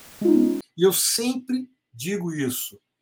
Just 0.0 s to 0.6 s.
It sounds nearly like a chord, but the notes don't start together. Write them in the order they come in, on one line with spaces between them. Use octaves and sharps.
G#3 F4 D#4 C#4 B3